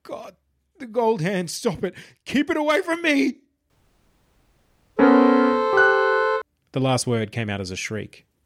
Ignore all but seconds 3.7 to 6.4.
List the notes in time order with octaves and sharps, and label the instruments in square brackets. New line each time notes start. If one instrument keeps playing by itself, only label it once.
[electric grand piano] B3 C#4 A#4 [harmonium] A4 C5
[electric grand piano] G4 F#6